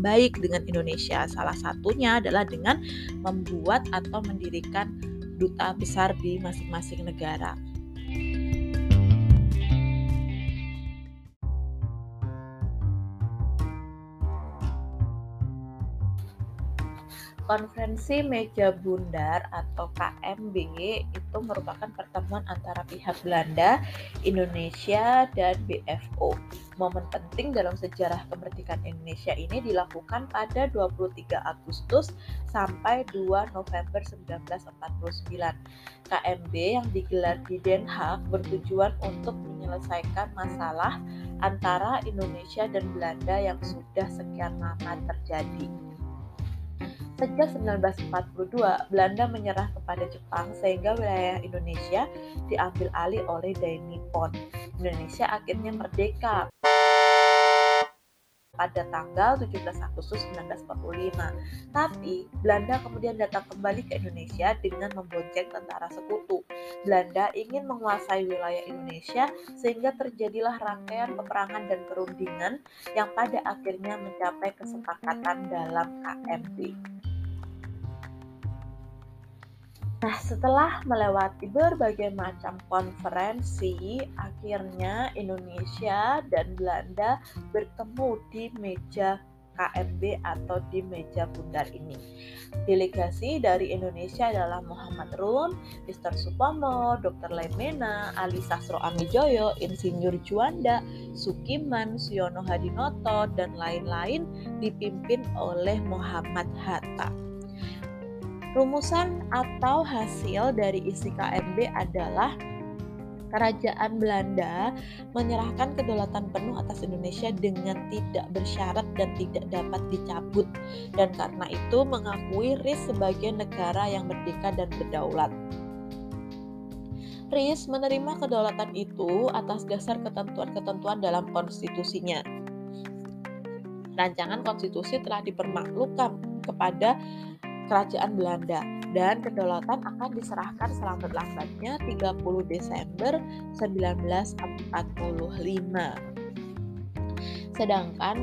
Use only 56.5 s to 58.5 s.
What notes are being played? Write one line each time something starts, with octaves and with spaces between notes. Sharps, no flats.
A4 D5 F#5 A#5 C6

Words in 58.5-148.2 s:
pada tanggal 17 Agustus 1945. Tapi Belanda kemudian datang kembali ke Indonesia dengan membonceng tentara sekutu. Belanda ingin menguasai wilayah Indonesia sehingga terjadilah rangkaian peperangan dan perundingan yang pada akhirnya mencapai kesepakatan dalam KMP. Nah, setelah melewati berbagai macam konferensi, akhirnya Indonesia dan Belanda bertemu di meja KMB atau di meja bundar ini. Delegasi dari Indonesia adalah Muhammad Run, Mr. Supomo, Dr. Lemena, Ali Sastro Amijoyo, Insinyur Juanda, Sukiman, Siono Hadinoto, dan lain-lain dipimpin oleh Muhammad Hatta. Rumusan atau hasil dari isi KMB adalah Kerajaan Belanda menyerahkan kedaulatan penuh atas Indonesia dengan tidak bersyarat dan tidak dapat dicabut dan karena itu mengakui RIS sebagai negara yang merdeka dan berdaulat. RIS menerima kedaulatan itu atas dasar ketentuan-ketentuan dalam konstitusinya. Rancangan konstitusi telah dipermaklukkan kepada Kerajaan Belanda dan kedaulatan akan diserahkan selambat-lambatnya 30 Desember 1945. Sedangkan